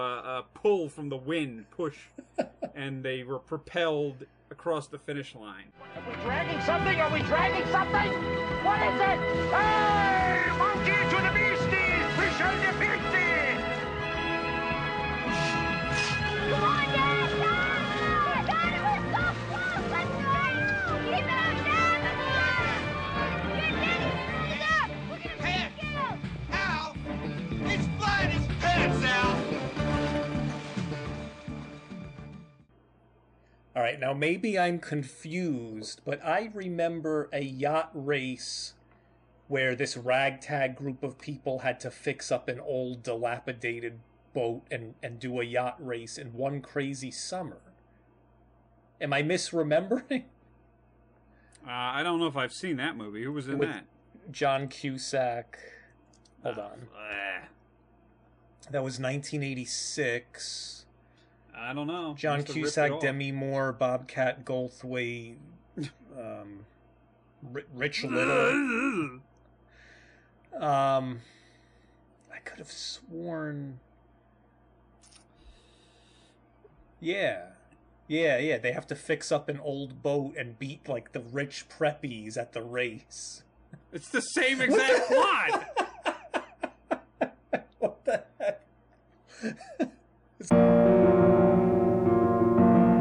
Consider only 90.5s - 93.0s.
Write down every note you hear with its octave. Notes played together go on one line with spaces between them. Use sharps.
A#1 A#3
A#1
F#3
A#2
A#1
A#1
A#1
A#2
A#2
A#2
A#2
A#2
B1 A#3
F3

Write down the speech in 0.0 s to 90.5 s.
uh, pull from the wind, push, and they were propelled across the finish line. Are we dragging something? Are we dragging something? What is it? Hey! Monkey to the beasties! We shall defeat! All right, now maybe I'm confused, but I remember a yacht race where this ragtag group of people had to fix up an old dilapidated boat and, and do a yacht race in one crazy summer. Am I misremembering? Uh, I don't know if I've seen that movie. Who was in With- that? John Cusack. Hold on. Uh, That was 1986. I don't know. John Must have ripped it Cusack. Demi Moore, Bobcat Goldthwait, um, Rich Little. Um, I could have sworn. Yeah. Yeah, yeah. They have to fix up an old boat and beat like the rich preppies at the race. It's the same exact plot. what the heck? It's